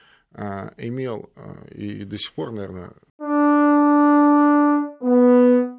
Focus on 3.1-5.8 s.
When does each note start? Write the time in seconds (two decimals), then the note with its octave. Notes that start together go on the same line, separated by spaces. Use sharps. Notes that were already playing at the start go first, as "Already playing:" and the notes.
3.22 D4
5.02 B3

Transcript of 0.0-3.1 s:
имел и до сих пор, наверное,